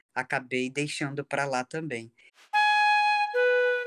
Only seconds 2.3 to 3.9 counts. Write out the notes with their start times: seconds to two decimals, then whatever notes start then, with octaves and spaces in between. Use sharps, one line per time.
2.53 G#5
3.34 B4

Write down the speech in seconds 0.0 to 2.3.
Acabei deixando para lá também